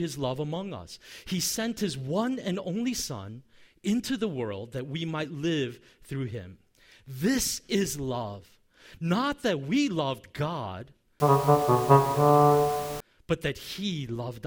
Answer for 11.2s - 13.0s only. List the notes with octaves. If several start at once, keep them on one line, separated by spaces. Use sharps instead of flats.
D3
C#3
D3
B2
C#3
D3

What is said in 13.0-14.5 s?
but that he loved